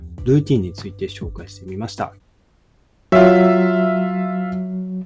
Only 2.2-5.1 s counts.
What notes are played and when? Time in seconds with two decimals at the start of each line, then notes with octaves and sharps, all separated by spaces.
3.12 F#3 F4 E5